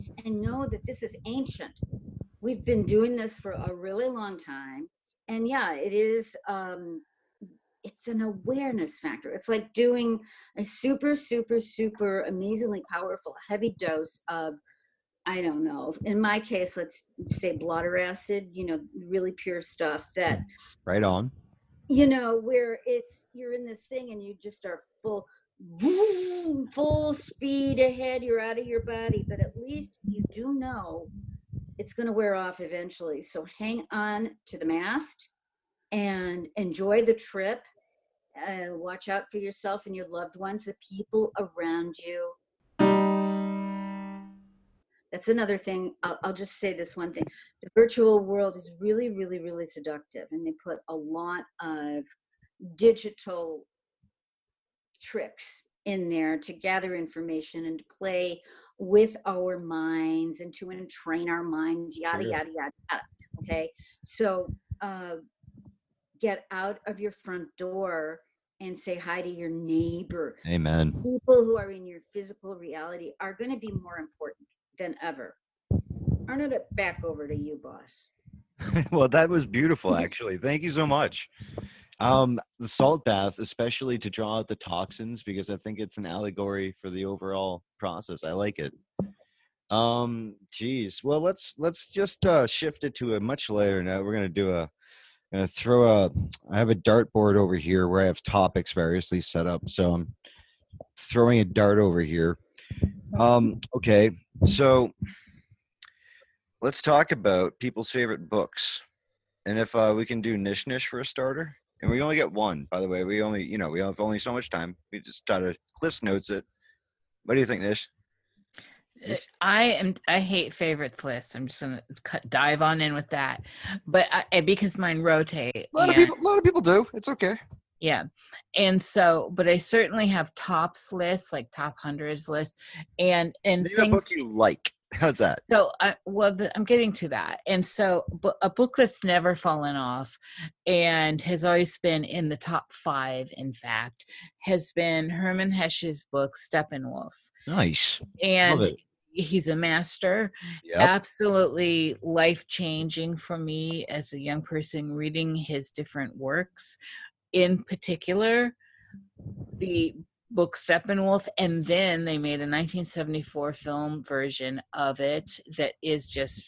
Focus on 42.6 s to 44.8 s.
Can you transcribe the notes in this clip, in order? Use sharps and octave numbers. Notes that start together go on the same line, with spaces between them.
G3 D#4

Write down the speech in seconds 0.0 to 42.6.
and know that this is ancient. We've been doing this for a really long time. And yeah, it is um, it's an awareness factor. It's like doing a super, super, super amazingly powerful heavy dose of, I don't know, in my case, let's say blotter acid, you know, really pure stuff that, Right on. you know, where it's, you're in this thing and you just are full, vroom, full speed ahead, you're out of your body, but at least you do know it's going to wear off eventually. So hang on to the mast and enjoy the trip. Uh, watch out for yourself and your loved ones, the people around you.